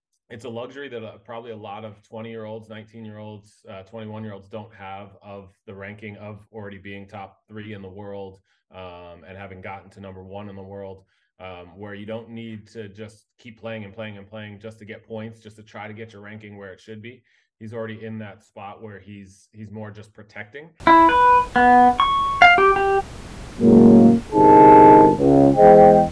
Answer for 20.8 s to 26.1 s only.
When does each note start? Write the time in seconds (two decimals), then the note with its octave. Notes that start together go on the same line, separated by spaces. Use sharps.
20.87 E4
21.09 B4
21.56 B3
22.00 C#6
22.42 F5
22.58 G4
22.76 G4
23.60 A2 C#3 F#3 G#3 A#3
24.33 G1 C3 D#4 G#4 A#4 A5
25.17 C#2
25.57 E2 G#3 G#4 C5 D#5 G5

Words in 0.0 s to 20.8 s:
it's a luxury that uh, probably a lot of 20 year olds, 19 year olds, uh, 21 year olds don't have of the ranking of already being top three in the world um, and having gotten to number one in the world. Um, where you don't need to just keep playing and playing and playing just to get points, just to try to get your ranking where it should be. He's already in that spot where he's he's more just protecting